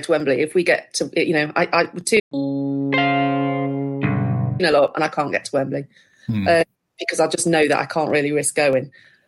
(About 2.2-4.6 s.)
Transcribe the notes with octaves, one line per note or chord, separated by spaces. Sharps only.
C#3 C#4
C5 F5
B1 G2 B2 D3